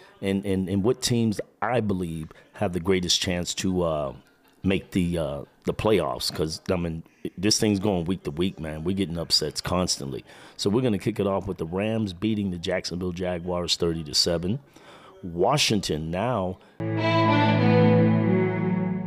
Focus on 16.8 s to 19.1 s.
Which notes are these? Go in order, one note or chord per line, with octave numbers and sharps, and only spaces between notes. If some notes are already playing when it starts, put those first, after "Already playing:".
Already playing: A2 E3
E4
D4
B3
F#3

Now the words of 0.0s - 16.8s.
and and, and what teams I believe have the greatest chance to uh, make the uh, the playoffs. Because I mean, this thing's going week to week, man. We're getting upsets constantly. So we're gonna kick it off with the Rams beating the Jacksonville Jaguars 30 to seven. Washington now